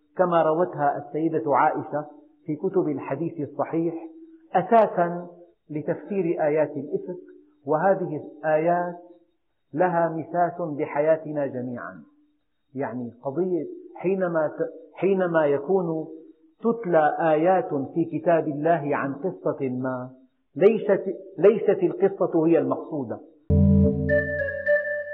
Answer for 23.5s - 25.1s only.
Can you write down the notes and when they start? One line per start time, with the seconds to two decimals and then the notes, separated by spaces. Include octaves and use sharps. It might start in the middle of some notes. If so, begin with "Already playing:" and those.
Already playing: F2 D3 G3
24.09 D5
24.39 C#5
24.67 D5